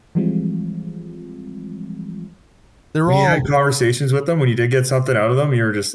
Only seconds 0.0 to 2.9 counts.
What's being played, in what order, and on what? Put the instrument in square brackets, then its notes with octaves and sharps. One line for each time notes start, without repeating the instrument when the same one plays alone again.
[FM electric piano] E3 F3 G3 G#3 C4 F4